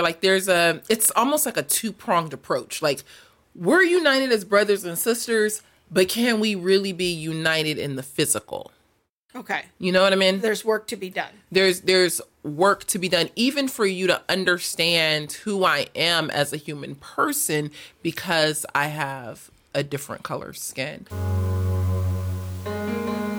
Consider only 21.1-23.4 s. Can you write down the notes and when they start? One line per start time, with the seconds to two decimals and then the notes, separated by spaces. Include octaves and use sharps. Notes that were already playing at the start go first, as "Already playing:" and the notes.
Already playing: F#2 G#3
22.66 G#3
22.87 A#3
23.07 G#3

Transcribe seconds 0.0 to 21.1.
Like there's a it's almost like a two-pronged approach. Like we're united as brothers and sisters, but can we really be united in the physical? Okay. You know what I mean? There's work to be done. There's there's work to be done even for you to understand who I am as a human person because I have a different color skin.